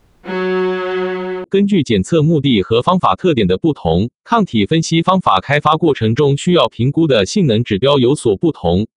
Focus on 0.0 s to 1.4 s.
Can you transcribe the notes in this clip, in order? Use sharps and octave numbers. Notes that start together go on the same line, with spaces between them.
F#3